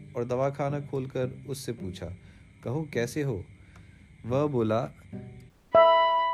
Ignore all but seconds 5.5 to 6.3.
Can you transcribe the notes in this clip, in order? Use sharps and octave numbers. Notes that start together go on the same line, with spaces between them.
E5 B5